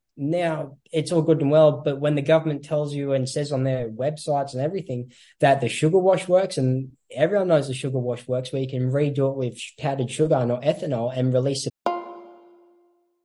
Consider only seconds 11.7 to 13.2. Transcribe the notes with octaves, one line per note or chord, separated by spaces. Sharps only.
F4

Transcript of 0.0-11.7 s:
Now it's all good and well, but when the government tells you and says on their websites and everything that the sugar wash works, and everyone knows the sugar wash works, where you can redo it with powdered sugar and or ethanol and release the